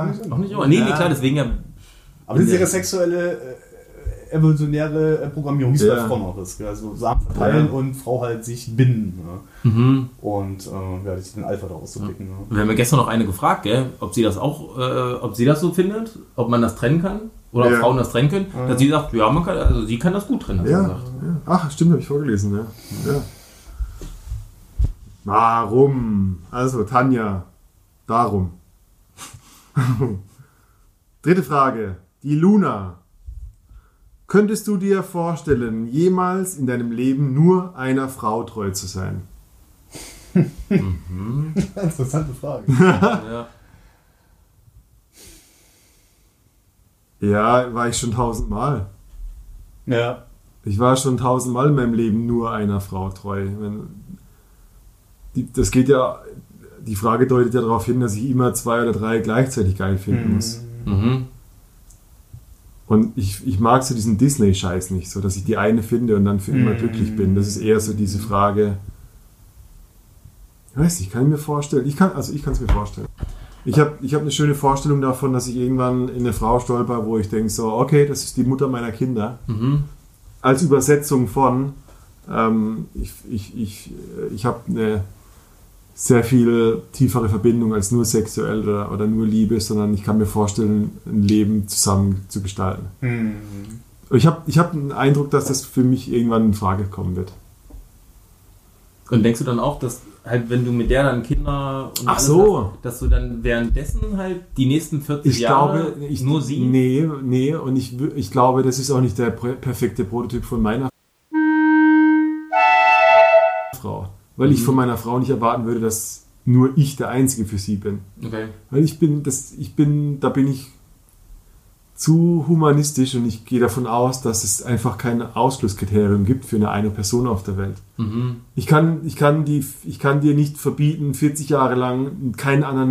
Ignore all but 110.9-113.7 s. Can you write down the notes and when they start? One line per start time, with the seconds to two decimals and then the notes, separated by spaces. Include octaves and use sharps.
111.34 D#4
112.53 E5 F#5 A5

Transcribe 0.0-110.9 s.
auch nicht immer. auch nicht immer. Nee, nee, Ja. klar, deswegen ja. Aber das ist Ja. ihre sexuelle, äh, evolutionäre äh, Programmierung, wie es Ja. bei Frauen auch ist. Also Samen verteilen Ja. und Frau halt sich binden. Ne? Mhm. Und äh, ja, sich den Alpha daraus zu picken. Ne? Wir haben ja gestern noch eine gefragt, gell, ob sie das auch, äh, ob sie das so findet, ob man das trennen kann oder Ja. ob Frauen das trennen können. Dass sie sagt, ja, man kann, also sie kann das gut trennen, hat sie Ja, gesagt. ja. Ach, stimmt, habe ich vorgelesen, ja. ja. Warum? Also, Tanja, darum. Dritte Frage. Die Luna. Könntest du dir vorstellen, jemals in deinem Leben nur einer Frau treu zu sein? Interessante Frage. Ja. Ja, war ich schon tausendmal. ja. Ich war schon tausendmal in meinem Leben nur einer Frau treu. Das geht ja, die Frage deutet ja darauf hin, dass ich immer zwei oder drei gleichzeitig geil finden muss. Mhm. Und ich, ich mag so diesen Disney-Scheiß nicht, so dass ich die eine finde und dann für immer Mm. glücklich bin. Das ist eher so diese Frage. Ich weiß nicht, kann ich mir vorstellen. Ich kann, also ich kann es mir vorstellen. Ich habe ich hab eine schöne Vorstellung davon, dass ich irgendwann in eine Frau stolper, wo ich denke, so, okay, das ist die Mutter meiner Kinder. Mhm. Als Übersetzung von, ähm, ich, ich, ich, äh, ich habe eine sehr viel tiefere Verbindung als nur sexuell oder, oder nur Liebe, sondern ich kann mir vorstellen, ein Leben zusammen zu gestalten. Hm. Ich habe ich hab den Eindruck, dass das für mich irgendwann in Frage kommen wird. Und denkst du dann auch, dass halt, wenn du mit der dann Kinder und Ach so. hast, dass du dann währenddessen halt die nächsten 40 Ich Jahre glaube, ich, nur sie? Nee, nee, und ich, ich glaube, das ist auch nicht der perfekte Prototyp von meiner